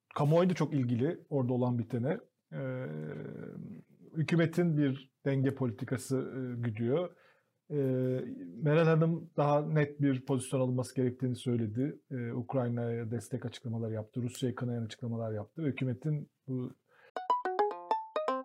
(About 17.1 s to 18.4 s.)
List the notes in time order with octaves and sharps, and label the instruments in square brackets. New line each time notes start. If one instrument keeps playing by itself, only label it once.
[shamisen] F#5
B5
F#4
G#4
F3
A5
D#5
C4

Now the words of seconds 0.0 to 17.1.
kamuoyu da çok ilgili orada olan bitene. Ee, hükümetin bir denge politikası e, güdüyor. Ee, Meral Hanım daha net bir pozisyon alınması gerektiğini söyledi. Ee, Ukrayna'ya destek açıklamalar yaptı. Rusya'yı kınayan açıklamalar yaptı. Ve hükümetin bu